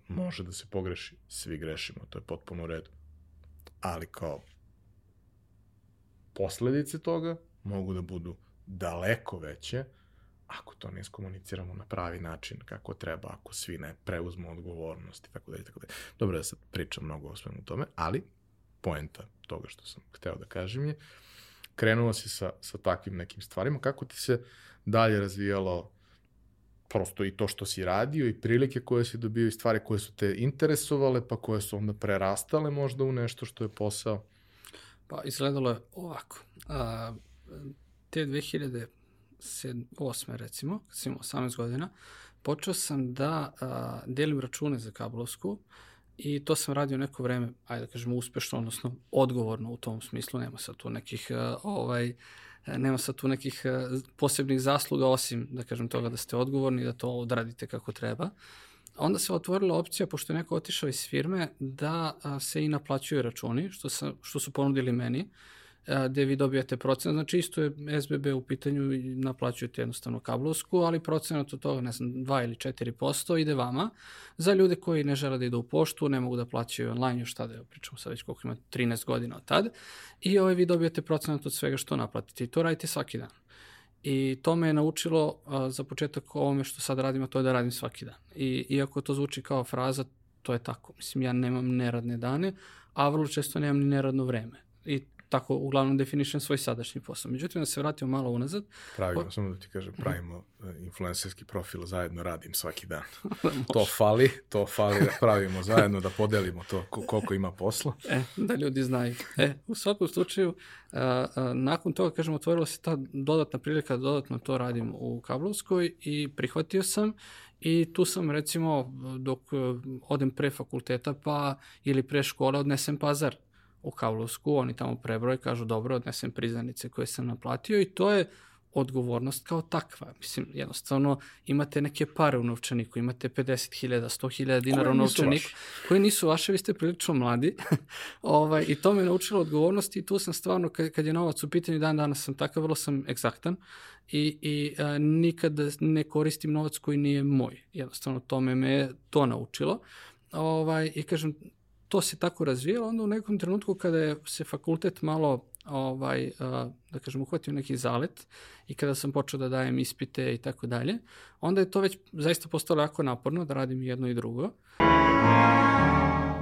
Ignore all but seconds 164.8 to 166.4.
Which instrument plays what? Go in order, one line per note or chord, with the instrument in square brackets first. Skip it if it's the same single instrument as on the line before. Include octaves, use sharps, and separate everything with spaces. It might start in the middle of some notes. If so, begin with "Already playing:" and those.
Already playing: [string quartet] D2 C#3 E3 [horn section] C#4
[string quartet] A2 F3 A#3 D#4
D#2 D3 F#3